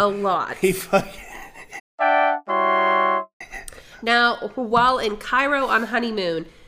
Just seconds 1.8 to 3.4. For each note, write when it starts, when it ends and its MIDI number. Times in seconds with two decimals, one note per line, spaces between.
1.99 2.35 62
1.99 2.35 74
1.99 2.35 76
1.99 2.35 78
1.99 2.35 79
1.99 2.35 81
2.48 3.17 55
2.48 3.17 64
2.48 3.17 66
2.48 3.17 73
2.48 3.17 76
2.48 3.17 84